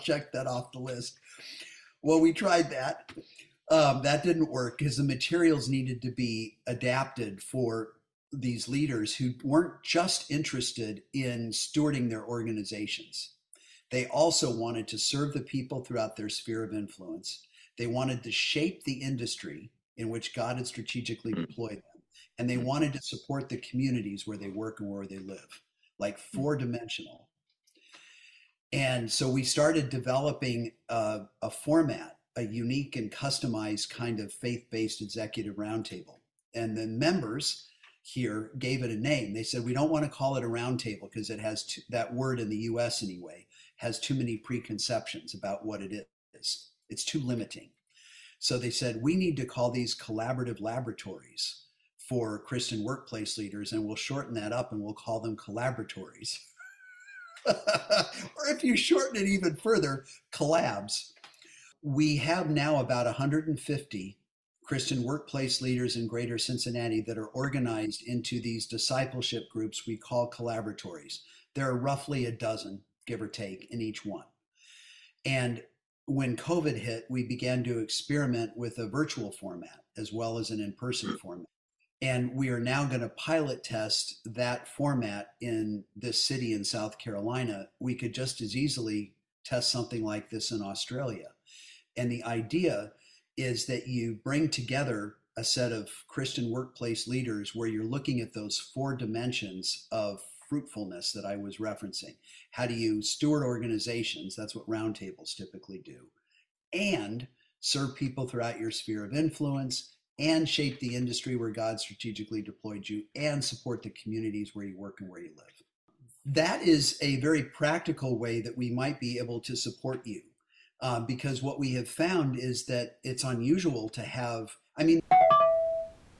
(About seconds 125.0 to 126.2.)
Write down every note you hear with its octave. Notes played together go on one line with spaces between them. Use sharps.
F#5
E5
D6
E5